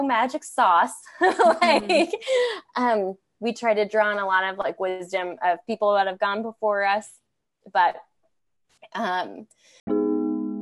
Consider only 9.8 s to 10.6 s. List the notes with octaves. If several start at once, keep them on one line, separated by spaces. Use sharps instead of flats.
G#3 B3 D#4 G#4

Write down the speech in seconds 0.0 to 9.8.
magic sauce. like, mm-hmm. um, we try to draw on a lot of like wisdom of people that have gone before us, but um,